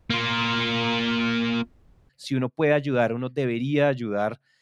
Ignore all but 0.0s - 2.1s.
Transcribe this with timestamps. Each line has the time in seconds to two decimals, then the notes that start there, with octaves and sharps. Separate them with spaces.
0.10 A#3 F4